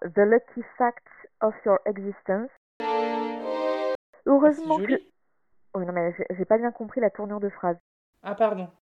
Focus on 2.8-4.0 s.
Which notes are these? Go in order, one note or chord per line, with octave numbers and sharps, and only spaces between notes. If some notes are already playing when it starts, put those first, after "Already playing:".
Already playing: A#3 D4 A4
D#4 G4 C5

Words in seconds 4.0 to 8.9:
Heureusement C'est que. Oui, non, mais j'ai pas bien compris la tournure de phrase. Ah, pardon.